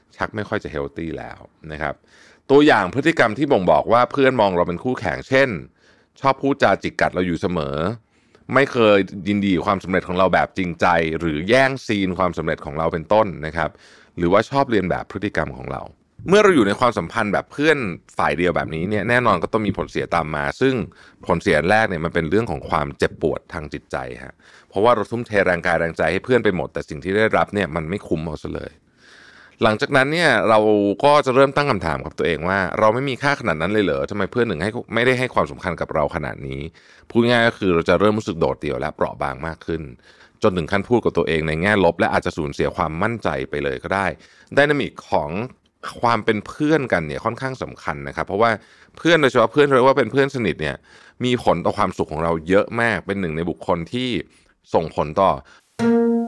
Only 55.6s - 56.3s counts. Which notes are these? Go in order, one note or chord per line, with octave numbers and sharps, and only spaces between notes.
A#3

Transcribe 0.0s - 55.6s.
ชักไม่ค่อยจะเฮลตี้แล้วนะครับตัวอย่างพฤติกรรมที่บ่งบอกว่าเพื่อนมองเราเป็นคู่แข่งเช่นชอบพูดจาจิกกัดเราอยู่เสมอไม่เคยยินดีความสำเร็จของเราแบบจริงใจหรือแย่งซีนความสำเร็จของเราเป็นต้นนะครับหรือว่าชอบเรียนแบบพฤติกรรมของเราเมื่อเราอยู่ในความสัมพันธ์แบบเพื่อนฝ่ายเดียวแบบนี้เนี่ยแน่นอนก็ต้องมีผลเสียตามมา ซึ่งผลเสียแรกเนี่ยมันเป็นเรื่องของความเจ็บปวดทางจิตใจฮะเพราะว่าเราทุ่มเทแรงกายแรงใจให้เพื่อนไปหมด แต่สิ่งที่ได้รับเนี่ยมันไม่คุ้มเอาซะเลยหลังจากนั้นเนี่ยเราก็จะเริ่มตั้งคำถามกับตัวเองว่า เราไม่มีค่าขนาดนั้นเลยเหรอทำไมเพื่อนหนึ่งให้ไม่ได้ให้ความสำคัญกับเราขนาดนี้พูดง่ายก็คือเราจะเริ่มรู้สึกโดดเดี่ยวและเปราะบางมากขึ้นจนถึงขั้นพูดกับตัวเองในแง่ลบ และอาจจะสูญเสียความมั่นใจไปเลยก็ได้ดินามิกของความเป็นเพื่อนกันเนี่ยค่อนข้างสำคัญนะครับ เพราะว่าเพื่อนโดยเฉพาะเพื่อนเรียกว่าเป็นเพื่อนสนิทเนี่ยมีผลต่อความสุขของเราเยอะมากเป็นหนึ่งในบุคคลที่ส่งผลต่อ